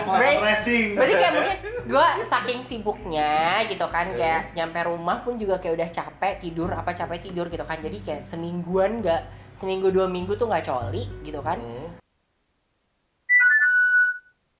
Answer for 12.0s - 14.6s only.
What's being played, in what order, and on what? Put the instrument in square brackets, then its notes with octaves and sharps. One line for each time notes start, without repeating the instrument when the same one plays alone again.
[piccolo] B6
F#6
A6
F#6